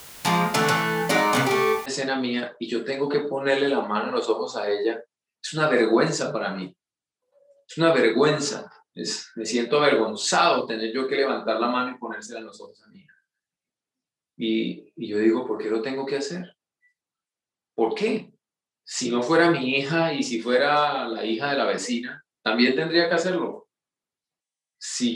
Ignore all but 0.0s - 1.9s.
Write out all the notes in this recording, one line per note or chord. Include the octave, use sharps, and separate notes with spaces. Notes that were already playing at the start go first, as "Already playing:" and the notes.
F3 G#3 A#3
D3 E3 A3
E3 A3
F#3 G#3 D#4 D5
C#3 G3 B3
A3 G4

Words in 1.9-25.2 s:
escena mía y yo tengo que ponerle la mano en los ojos a ella, es una vergüenza para mí. Es una vergüenza. Es, me siento avergonzado tener yo que levantar la mano y ponérsela en los ojos a hija. Y, y yo digo, ¿por qué lo tengo que hacer? ¿Por qué? Si no fuera mi hija y si fuera la hija de la vecina, también tendría que hacerlo si